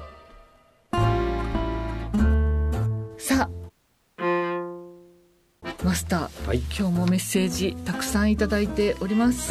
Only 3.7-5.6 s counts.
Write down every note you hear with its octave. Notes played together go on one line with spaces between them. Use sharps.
F3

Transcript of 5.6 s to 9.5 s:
マスター、はい、今日もメッセージたくさんいただいております。